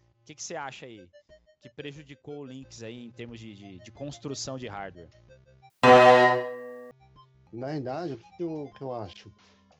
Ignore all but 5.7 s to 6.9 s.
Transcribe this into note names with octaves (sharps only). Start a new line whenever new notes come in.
B2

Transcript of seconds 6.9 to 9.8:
Na verdade, o que eu, que eu acho?